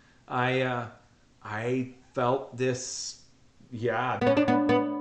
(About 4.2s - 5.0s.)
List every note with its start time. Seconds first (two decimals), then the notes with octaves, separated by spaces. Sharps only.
4.21 B3
4.27 C#4
4.37 D4
4.48 B3
4.69 B3